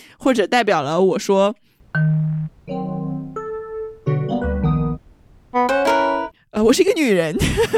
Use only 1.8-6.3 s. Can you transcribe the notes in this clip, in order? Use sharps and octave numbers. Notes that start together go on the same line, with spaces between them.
D#3
D#3 F#3 C4
A4
B2 D3 F#3 F#4
G3 A#3 B3
D2 G3 B4
A#1 D#3 B3 D#6
B3
C#4 C5 F#5
E4 A#4 B4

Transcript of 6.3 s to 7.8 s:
呃，我是一个女人，